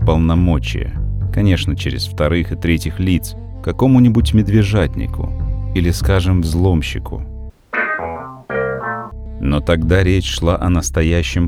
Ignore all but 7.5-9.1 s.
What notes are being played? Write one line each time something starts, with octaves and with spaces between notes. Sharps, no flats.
A3 B3 D4 D#4 F4 F#4
D#4 G#4 E5
E2
C3
C2 A#3 G5
A#2 A3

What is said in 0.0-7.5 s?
полномочия– конечно, через вторых и третьих лиц, какому-нибудь медвежатнику или, скажем, взломщику.